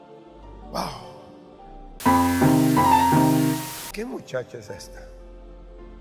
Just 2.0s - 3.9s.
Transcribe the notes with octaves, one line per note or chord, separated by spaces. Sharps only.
F2 B5
C3 D#3
F2 B5
A#5
A5
A#5
C3 D#3